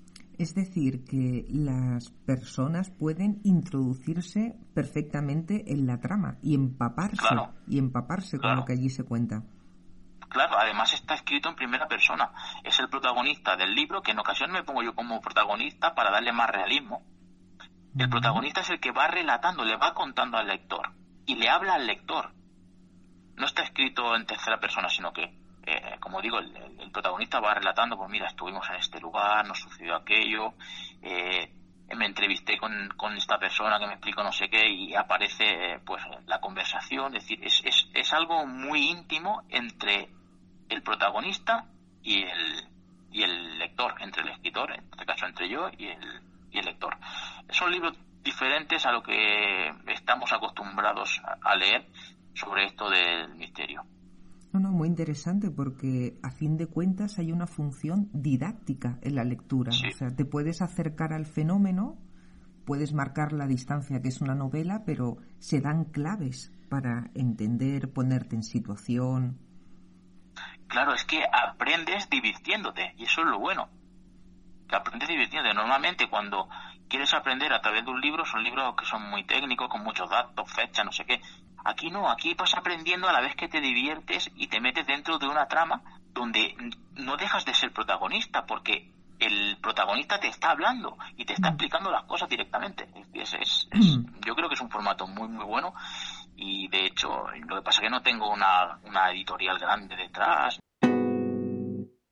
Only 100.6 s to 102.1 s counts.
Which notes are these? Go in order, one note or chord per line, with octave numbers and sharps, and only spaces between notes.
C2 G#2 B3 F#4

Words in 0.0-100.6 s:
Es decir, que las personas pueden introducirse perfectamente en la trama y empaparse y empaparse con lo que allí se cuenta. Claro, además está escrito en primera persona. Es el protagonista del libro que en ocasiones me pongo yo como protagonista para darle más realismo El protagonista es el que va relatando, le va contando al lector y le habla al lector. No está escrito en tercera persona, sino que, eh, como digo, el, protagonista va relatando, pues mira, estuvimos en este lugar, nos sucedió aquello, eh, me entrevisté con, esta persona que me explicó no sé qué y aparece pues la conversación, es decir, es, es, es algo muy íntimo entre el protagonista y el, y el lector, entre el escritor, en este caso entre yo y el, y el lector. Son libros diferentes a lo que estamos acostumbrados a leer sobre esto del misterio. No, no, muy interesante porque a fin de cuentas hay una función didáctica en la lectura. O sea, te puedes acercar al fenómeno, puedes marcar la distancia que es una novela, pero se dan claves para entender, ponerte en situación. Claro, es que aprendes divirtiéndote y eso es lo bueno. Que aprendes divirtiéndote. Normalmente cuando quieres aprender a través de un libro, son libros que son muy técnicos, con muchos datos, fechas, no sé qué. Aquí no, aquí vas aprendiendo a la vez que te diviertes y te metes dentro de una trama donde no dejas de ser protagonista porque el protagonista te está hablando y te está mm. explicando las cosas directamente. Es, mm. yo creo que es un formato muy, muy bueno y de hecho lo que pasa es que no tengo una, una editorial grande detrás